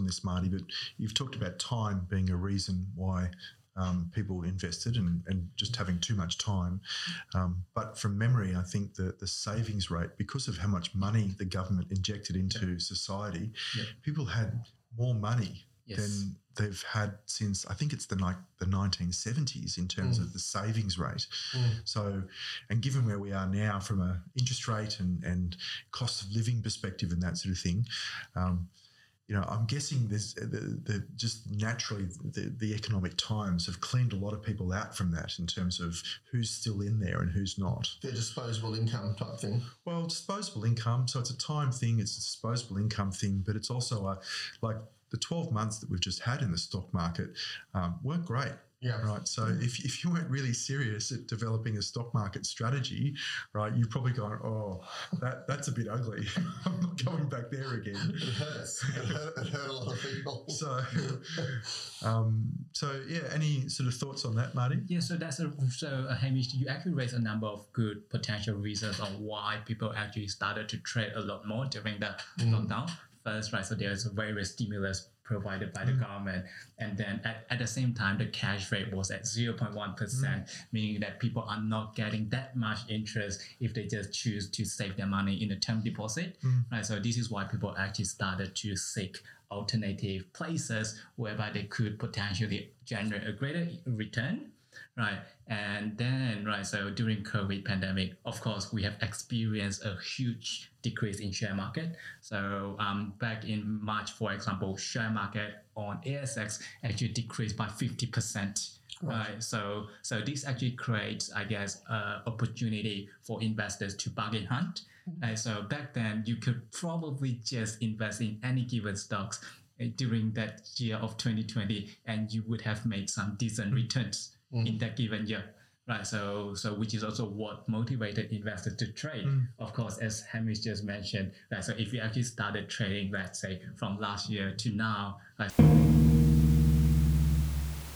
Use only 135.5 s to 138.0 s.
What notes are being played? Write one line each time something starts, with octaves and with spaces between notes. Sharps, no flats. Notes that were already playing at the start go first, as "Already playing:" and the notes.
C#2 A2 D#3 A#3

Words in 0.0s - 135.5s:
this, Mardy, but you've talked about time being a reason why um, people invested and, and just having too much time. Um, but from memory, I think the, the savings rate, because of how much money the government injected into society, Yeah. people had more money Yes. than they've had since I think it's the like the 1970s in terms of the savings rate. So, and given where we are now from a interest rate and, and cost of living perspective and that sort of thing, um, you know, I'm guessing there's the, the just naturally the, the economic times have cleaned a lot of people out from that in terms of who's still in there and who's not. Their disposable income type thing. Well, disposable income. So it's a time thing. It's a disposable income thing, but it's also a like the 12 months that we've just had in the stock market um, weren't great. Yeah. Right. So if, if you weren't really serious at developing a stock market strategy, right, you've probably gone, oh, that that's a bit ugly. I'm not going back there again. It hurts. It hurt, it hurt a lot of people. So, um, so yeah. Any sort of thoughts on that, Mardy? Yeah, so that's a, so uh, Hamish, you actually raised a number of good potential reasons on why people actually started to trade a lot more during the lockdown. First, right, so there's various stimulus provided by the mm. government, and then at, at the same time, the cash rate was at 0.1 percent, mm. meaning that people are not getting that much interest if they just choose to save their money in a term deposit, mm. right? So this is why people actually started to seek alternative places whereby they could potentially generate a greater return right and then right so during covid pandemic of course we have experienced a huge decrease in share market so um, back in march for example share market on asx actually decreased by 50% Right. So, so this actually creates, I guess, uh, opportunity for investors to bargain hunt. Right. So back then, you could probably just invest in any given stocks uh, during that year of 2020, and you would have made some decent returns Mm. in that given year. Right, so so which is also what motivated investors to trade. Mm. Of course, as Hamish just mentioned, right, so if you actually started trading, let's say from last year to now, right,